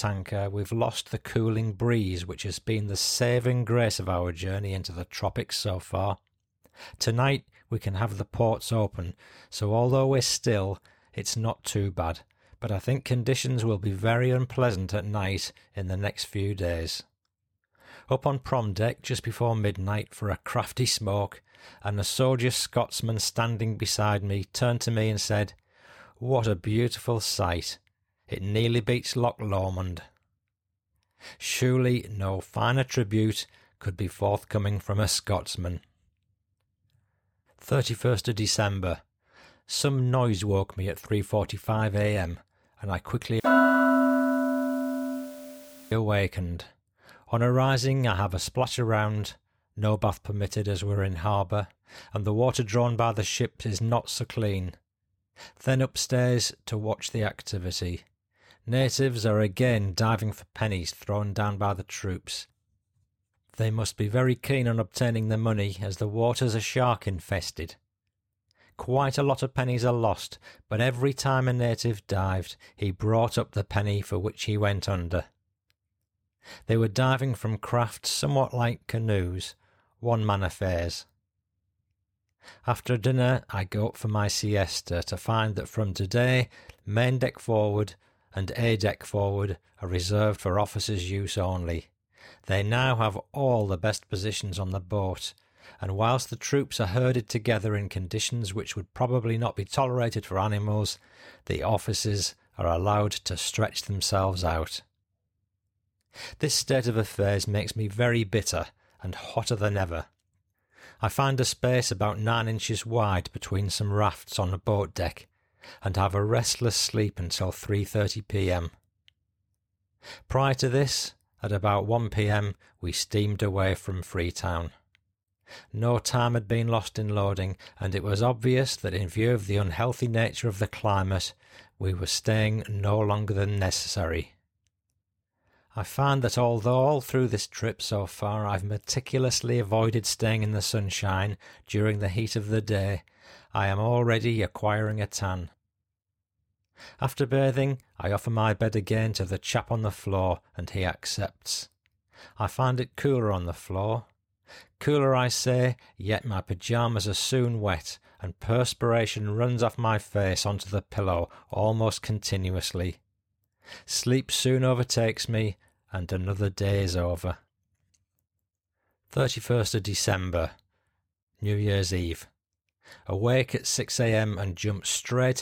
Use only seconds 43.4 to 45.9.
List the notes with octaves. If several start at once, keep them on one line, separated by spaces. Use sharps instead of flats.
C4 D5 E5 B5 E6 F#6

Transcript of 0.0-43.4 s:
anchor, we've lost the cooling breeze which has been the saving grace of our journey into the tropics so far. Tonight we can have the ports open, so although we're still, it's not too bad, but I think conditions will be very unpleasant at night in the next few days. Up on prom deck just before midnight for a crafty smoke, and a soldier Scotsman standing beside me turned to me and said, What a beautiful sight! It nearly beats Loch Lomond. Surely no finer tribute could be forthcoming from a Scotsman. 31st of December. Some noise woke me at 3.45 a.m. and I quickly